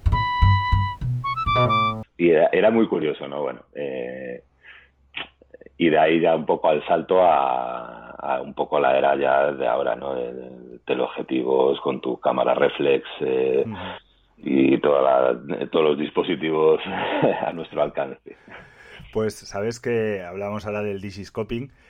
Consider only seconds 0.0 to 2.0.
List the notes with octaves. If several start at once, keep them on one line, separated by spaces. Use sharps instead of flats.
G2
A2 B5
G2
G2
B2
C#6
E6
A2 D6
B2
A2 D6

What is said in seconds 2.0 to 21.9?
Y era, muy curioso, ¿no? Bueno, eh, y de ahí ya un poco al salto a, un poco la era ya de ahora, ¿no? De, teleobjetivos con tu cámara reflex eh, y toda todos los dispositivos a nuestro alcance. Pues sabes que hablábamos ahora del digiscoping.